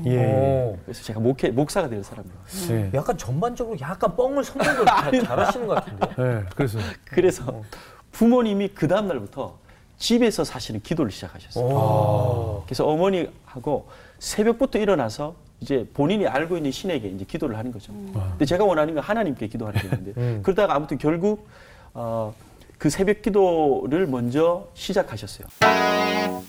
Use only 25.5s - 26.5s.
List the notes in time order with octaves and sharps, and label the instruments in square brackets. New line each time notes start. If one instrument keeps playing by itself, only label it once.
[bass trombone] F#2 [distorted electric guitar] G#3 [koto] A3 [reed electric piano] D#5 F#5 B5